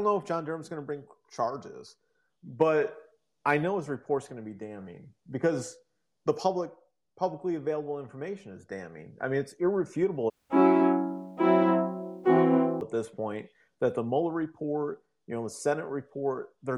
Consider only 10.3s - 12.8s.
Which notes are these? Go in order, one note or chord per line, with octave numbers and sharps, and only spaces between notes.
F#3 C#4 E4
F#3 C4 E4
E3 C4 F#4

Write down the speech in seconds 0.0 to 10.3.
know if John Durham's going to bring charges, but I know his report's going to be damning because the public publicly available information is damning. I mean, it's irrefutable